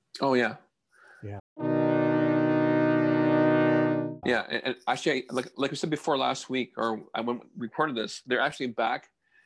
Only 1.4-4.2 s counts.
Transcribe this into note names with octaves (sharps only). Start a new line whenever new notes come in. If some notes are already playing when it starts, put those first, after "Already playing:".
B2 D#3 D4 D#4